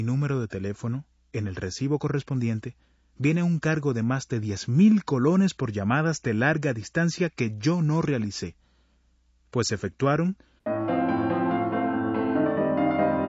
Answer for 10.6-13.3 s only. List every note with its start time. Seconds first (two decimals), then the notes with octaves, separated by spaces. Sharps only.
10.66 A2 D#5
10.88 F3 C4 F5
11.09 A2 G5
11.30 F3 C4
11.51 A2 F5
11.72 A3 C4 F5
11.93 A2
12.14 A3 C4
12.35 D#3 D#5
12.46 D5
12.57 G3 D#5
12.60 C4
12.77 D#3 F5
12.91 F5
12.98 G3 C4 D#5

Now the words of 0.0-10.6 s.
número de teléfono, en el recibo correspondiente viene un cargo de más de diez mil colones por llamadas de larga distancia que yo no realicé, pues se efectuaron